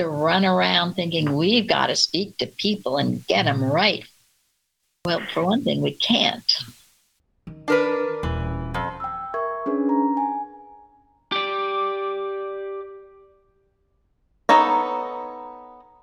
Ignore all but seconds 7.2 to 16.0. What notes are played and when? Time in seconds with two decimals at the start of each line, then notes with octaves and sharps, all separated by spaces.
7.47 D#3
7.68 D4 A#4 B4
8.23 D#1 E3
8.74 F2
9.00 G5 E6
9.34 A#4 E5 C#6 G#6
9.66 C#4 D4 G#4 B4
9.89 A#5
10.17 G#5
11.32 G4 D5
14.49 B3 D#4 A4 C#5 A#5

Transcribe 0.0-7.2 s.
to run around thinking we've got to speak to people and get them right. Well, for one thing, we can't.